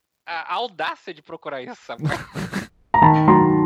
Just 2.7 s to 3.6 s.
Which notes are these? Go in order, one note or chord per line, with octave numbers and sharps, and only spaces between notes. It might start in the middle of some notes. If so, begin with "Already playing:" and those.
A#5
D#3 A5 B5
F#3 A#5 C6